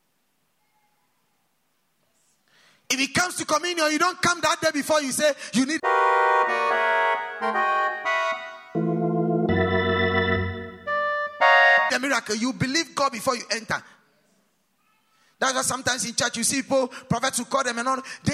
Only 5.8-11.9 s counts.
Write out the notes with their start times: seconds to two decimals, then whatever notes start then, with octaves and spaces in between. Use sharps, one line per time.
5.84 F#4 G4 A#4 B4 D#5 F5
6.48 A#3 F#4 D5 A#5 C#6 D#6
6.70 G#4 A#4 C#5 E5 F#5
7.42 A3 A#4 G5 A#5 C6
7.54 F#4 G#4 D#5 G5
8.05 E5 F#5 B5 C#6 D#6 F6
8.75 E3 A3 F4
9.49 F#2 A#3 F#4 E5 B5 A6
10.87 D5
11.41 C#5 D#5 F5 F#5 A#5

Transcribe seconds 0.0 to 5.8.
If it comes to communion, you don't come that day before you say you need